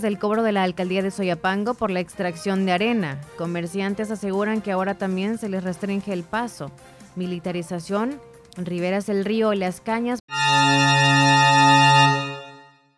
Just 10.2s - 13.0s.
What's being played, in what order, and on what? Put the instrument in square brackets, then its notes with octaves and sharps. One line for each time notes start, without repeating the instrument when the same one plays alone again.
[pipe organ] C#3 A5 D#6 F6 A#6